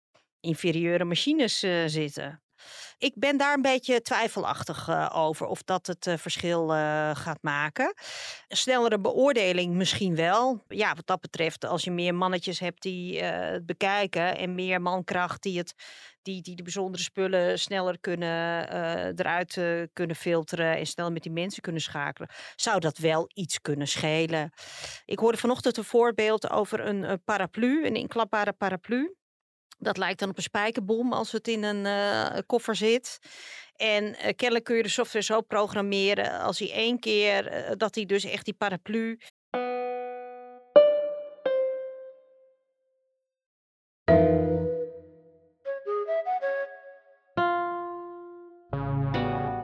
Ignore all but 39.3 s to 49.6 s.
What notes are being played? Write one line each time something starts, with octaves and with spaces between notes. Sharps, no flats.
B3
D5
C5
F2 E3 D#4 F4 A#4 B4 E5
C#5
G#4
E5
F#5
C#5
F4
A1 C#3
G3 B3 F#4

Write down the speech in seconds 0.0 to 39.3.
inferieure machines eh, zitten? Ik ben daar een beetje twijfelachtig eh, over of dat het eh, verschil eh, gaat maken. Een snellere beoordeling misschien wel. Ja, wat dat betreft, als je meer mannetjes hebt die het bekijken en meer mankracht die, het, die, die de bijzondere spullen sneller kunnen, eruit kunnen filteren en sneller met die mensen kunnen schakelen, zou dat wel iets kunnen schelen. Ik hoorde vanochtend een voorbeeld over een, paraplu, een inklapbare paraplu. Dat lijkt dan op een spijkerbom als het in een eh, koffer zit. En eh, kennelijk kun je de software zo programmeren als hij één keer eh, dat hij dus echt die paraplu